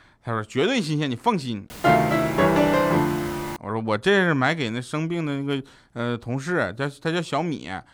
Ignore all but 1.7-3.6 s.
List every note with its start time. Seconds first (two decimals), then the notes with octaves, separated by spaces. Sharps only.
1.84 D2 C3 D#3 F#3 A3 F4 F5
2.11 E4 E5
2.38 C2 C3 E3 G3 C#5
2.56 D4 D5
2.73 C5
2.91 F2 D3 F3 A3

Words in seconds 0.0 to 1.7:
他说绝对新鲜，你放心。